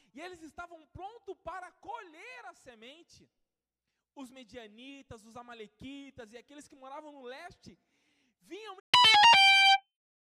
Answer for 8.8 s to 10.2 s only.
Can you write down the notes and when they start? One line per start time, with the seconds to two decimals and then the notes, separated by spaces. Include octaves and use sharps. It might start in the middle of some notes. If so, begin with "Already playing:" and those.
8.95 B5
9.05 A4
9.14 G#5
9.24 A#5
9.34 G5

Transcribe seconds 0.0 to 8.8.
e eles estavam prontos para colher a semente, os medianitas, os amalequitas e aqueles que moravam no leste, vinham